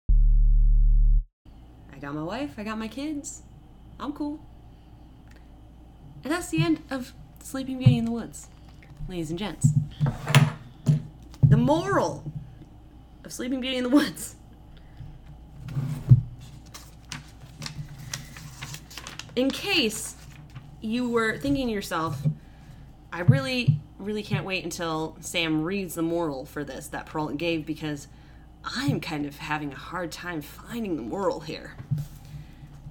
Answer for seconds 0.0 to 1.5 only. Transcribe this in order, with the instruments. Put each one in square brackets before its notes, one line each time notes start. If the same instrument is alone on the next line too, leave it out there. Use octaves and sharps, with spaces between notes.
[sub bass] D1